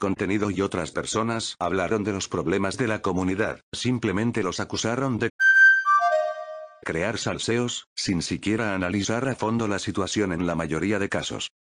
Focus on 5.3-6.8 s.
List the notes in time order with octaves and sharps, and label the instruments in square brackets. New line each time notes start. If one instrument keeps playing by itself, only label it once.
[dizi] G6
G6
D6
F5
D#5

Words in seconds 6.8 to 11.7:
crear salseos, sin siquiera analizar a fondo la situación en la mayoría de casos.